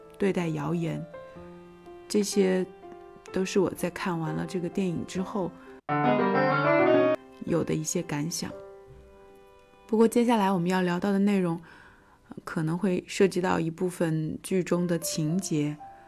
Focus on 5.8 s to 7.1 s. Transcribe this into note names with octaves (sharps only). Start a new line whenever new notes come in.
D3
G#3 B3
G3 A#3
D3 C4
D3 C#4
D4 E4
B2
D#4
C#4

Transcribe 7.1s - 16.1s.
有的一些感想。不过，接下来我们要聊到的内容。可能会涉及到一部分剧中的情节，